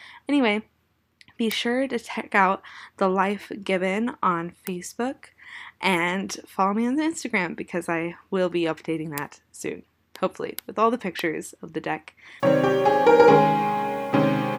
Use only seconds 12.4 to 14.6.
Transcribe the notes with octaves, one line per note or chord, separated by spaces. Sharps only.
C3 D#3 G3 C4 C#5
G4
G#4
A#4
A#4
D#3 G#3 C#4 G#4
C3 D#3 G#3 C#4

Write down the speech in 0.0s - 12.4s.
Anyway, be sure to check out the Life Given on Facebook and follow me on Instagram because I will be updating that soon hopefully, with all the pictures of the deck